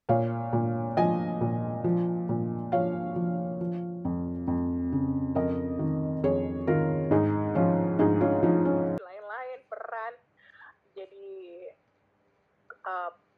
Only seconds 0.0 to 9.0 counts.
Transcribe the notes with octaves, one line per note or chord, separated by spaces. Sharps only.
A#2 C#5 F5
A#2
F3 D#5 G#5
A#2
F3
A#2
F3 C#5 F5
F3
F3
F2
F2
C#3
F2 A#4 D#5
D#3
F2 G#4 C#5
D#3 F4 A#4
G#2 D#4 G#4
F3 C#4 F4
G#2 D#4 G#4
C#4 F4
F3 D#4
C#4